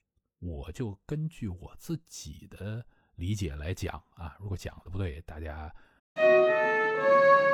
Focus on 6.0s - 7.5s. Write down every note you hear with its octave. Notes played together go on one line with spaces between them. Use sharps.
F#4 D#5
A4
C#5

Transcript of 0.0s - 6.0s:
我就根据我自己的。理解来讲啊，如果讲的不对，大家